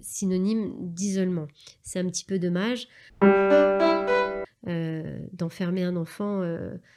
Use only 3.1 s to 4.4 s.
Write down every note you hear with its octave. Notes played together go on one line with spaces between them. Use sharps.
G3
D4
E4
B4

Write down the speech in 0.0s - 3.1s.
synonyme d'isolement. C'est un petit peu dommage.